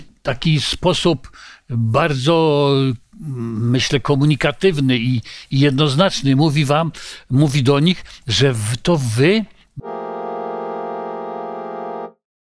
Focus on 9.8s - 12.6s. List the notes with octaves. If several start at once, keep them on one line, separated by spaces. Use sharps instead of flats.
F3 A3 A#3 G4 G#4 A#4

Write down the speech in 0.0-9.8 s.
taki sposób bardzo, myślę, komunikatywny i jednoznaczny mówi wam, mówi do nich, że to wy